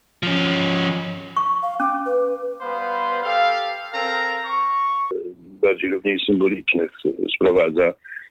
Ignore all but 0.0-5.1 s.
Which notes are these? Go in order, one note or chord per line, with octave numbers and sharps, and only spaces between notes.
F3 C#4
C#6
F5
C#4 D6
B4
G3 B3 B4 C5 F5
G4 A4 F5
C4 A4 A#4 F5 A#5
C#6